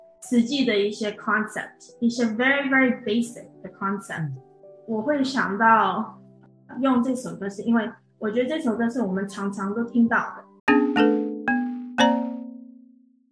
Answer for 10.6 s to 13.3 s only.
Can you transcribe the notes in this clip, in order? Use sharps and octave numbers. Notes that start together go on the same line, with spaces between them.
B3 C#4 D4 G#4
A3 D4 A4 B4
B3
A#3 C4 C5 D5 A#5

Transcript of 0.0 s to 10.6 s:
实际的一些 concept，一些 very very basic 的 concept。我会想到用这首歌，是因为我觉得这首歌是我们常常都听到的。